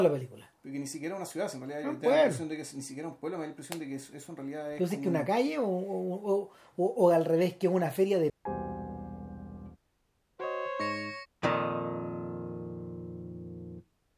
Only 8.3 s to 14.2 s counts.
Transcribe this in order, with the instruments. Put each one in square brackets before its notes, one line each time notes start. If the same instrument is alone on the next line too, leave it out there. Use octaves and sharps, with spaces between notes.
[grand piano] E1 C2 B2 G4 C5 G#5
[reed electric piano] F#4 D#5 [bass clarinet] C5 [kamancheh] C#5
[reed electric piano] G#2 G#3 D#4 [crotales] C#6 A#6 C#7
[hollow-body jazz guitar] F2 A#2 D#3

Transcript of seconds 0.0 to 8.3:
la película. Porque ni siquiera una ciudad, en realidad yo tengo la impresión de que es- ni siquiera un pueblo, me da la impresión de que eso, eso en realidad es. Entonces que como- una calle o, o, al revés, que una feria de